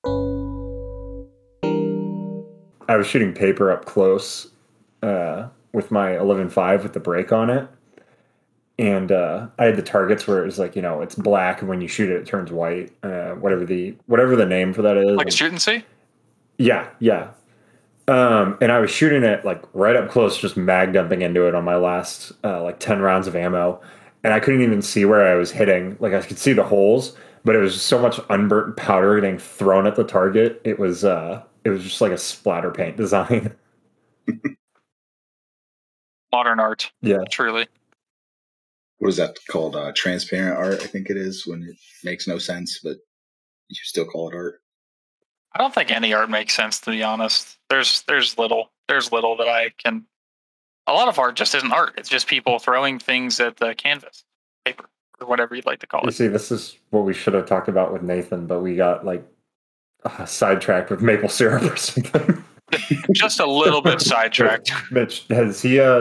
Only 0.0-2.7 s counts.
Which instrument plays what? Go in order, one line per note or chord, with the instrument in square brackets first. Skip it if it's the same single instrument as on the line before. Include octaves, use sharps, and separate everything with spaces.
[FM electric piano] G1 C#4 B4
E3 G3 D4 A#4